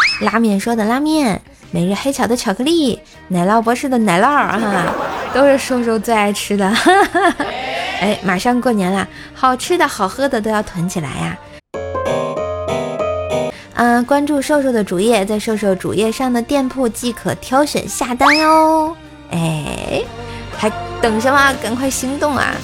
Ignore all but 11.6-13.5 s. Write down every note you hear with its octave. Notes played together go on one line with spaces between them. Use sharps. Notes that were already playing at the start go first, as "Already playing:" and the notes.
F2 C#5
C5
C3 D#3 G#3 B3 C#5
F2 D#5
C3 D#3 G#3 B3 E5
F2 D#5
C3 D#3 G#3 B3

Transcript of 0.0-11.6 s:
拉面说的拉面。每日黑巧的巧克力，奶酪博士的奶酪啊，都是瘦瘦最爱吃的。哎，马上过年了，好吃的好喝的都要囤起来呀！